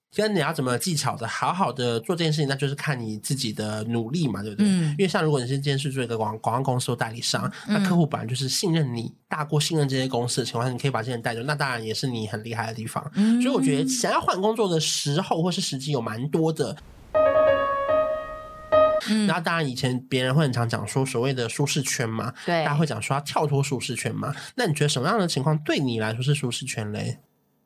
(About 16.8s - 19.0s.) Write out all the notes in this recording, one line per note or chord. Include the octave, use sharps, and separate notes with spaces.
D#5
C#5
D#5
C#5
D#5
D#5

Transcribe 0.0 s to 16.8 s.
跟你要怎么技巧的好好的做这件事情，那就是看你自己的努力嘛，对不对？嗯，因为像如果你是今天是做一个广广告公司或代理商，那客户本来就是信任你大过信任这些公司的情况下，你可以把这些人带走，那当然也是你很厉害的地方。嗯，所以我觉得想要换工作的时候或是时机有蛮多的。